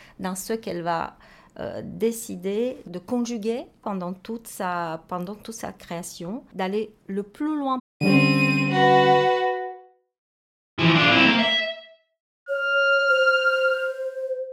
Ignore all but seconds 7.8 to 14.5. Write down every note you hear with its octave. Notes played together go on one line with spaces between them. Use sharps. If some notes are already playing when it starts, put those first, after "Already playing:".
D3 G3 C4 C#4 D#7
F#4 B4
E3 F3
D4 F4
C4 E4
A#3
E5
C#5 F6
C5